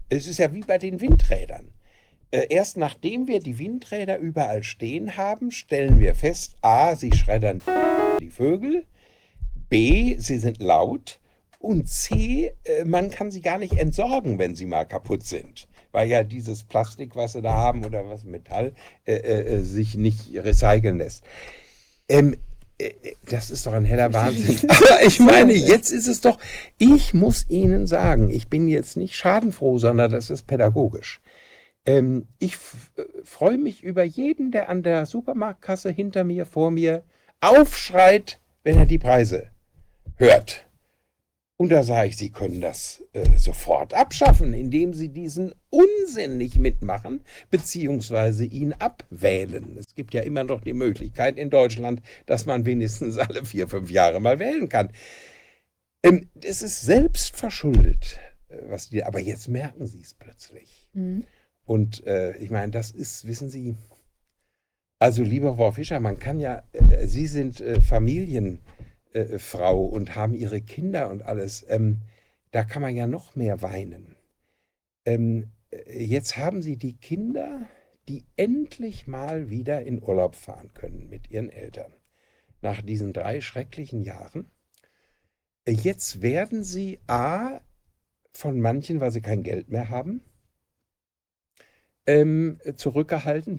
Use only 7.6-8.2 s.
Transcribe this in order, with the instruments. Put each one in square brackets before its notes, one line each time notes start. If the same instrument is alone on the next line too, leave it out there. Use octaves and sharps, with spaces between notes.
[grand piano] F#4
D#4
E4
G#4